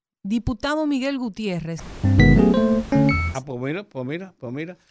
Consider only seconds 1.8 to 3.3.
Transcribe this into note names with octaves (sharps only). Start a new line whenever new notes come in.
G2 C4
G1 B2 D#3 G#3 B3 B6
F#3 A3 B3 C#4 G4 G#4
A3 A#3 C5
D3 A3 C#4
E2 E6 C#7